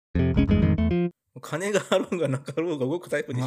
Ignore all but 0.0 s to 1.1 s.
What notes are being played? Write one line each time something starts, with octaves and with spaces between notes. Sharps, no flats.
F2 C3
F1 C2 G#3 C#4
G1 E2 G2 G#3
A1 F2 D#3 G#3
E2 A3
F3